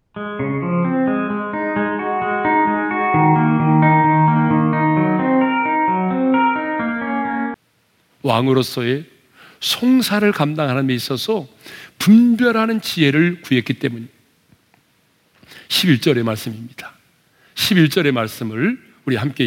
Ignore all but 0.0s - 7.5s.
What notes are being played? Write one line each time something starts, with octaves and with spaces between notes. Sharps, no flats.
G#3
C#3
F3
C4
G#3
G#3
D#4
G#3
F#4
G#3
D#4
G#3
F#4
D#3
A#3
D#3
D#4
D#3
A#3
D#3
D#4
F#3
C4
A#4
D#4
F#3
C4
A#4
D#4
A#3
C#4
A#3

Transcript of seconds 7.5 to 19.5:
왕으로서의 송사를 감당하는 데 있어서 분별하는 지혜를 구했기 때문입니다. 11절의 말씀입니다. 11절의 말씀을 우리 함께